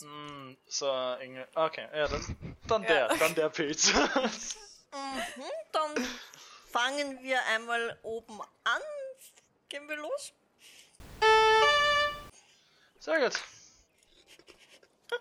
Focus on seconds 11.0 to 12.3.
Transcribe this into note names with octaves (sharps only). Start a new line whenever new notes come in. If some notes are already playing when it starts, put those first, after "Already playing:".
A4
D5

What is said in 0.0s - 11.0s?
Hm, so, Inge. Okay, ja, dann, dann Ja. der, dann der Pilz. Mhm, dann fangen wir einmal oben an. Gehen wir los?